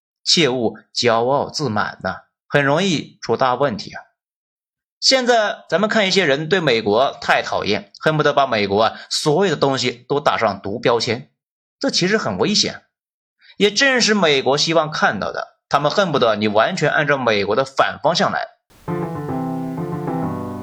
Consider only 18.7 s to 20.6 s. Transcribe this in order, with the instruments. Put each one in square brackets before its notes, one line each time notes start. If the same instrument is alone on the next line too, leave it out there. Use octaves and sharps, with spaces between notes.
[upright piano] D3 F3
E3
D3
C3 E3
D3 F3
D3 F3
C3 E3
G2 B2